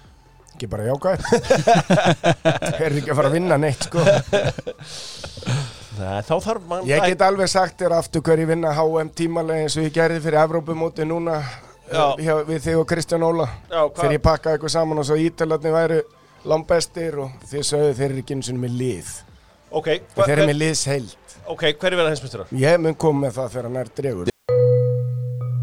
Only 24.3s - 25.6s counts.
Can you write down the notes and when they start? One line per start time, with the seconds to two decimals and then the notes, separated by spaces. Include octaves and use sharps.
24.49 B2 B4
25.41 B2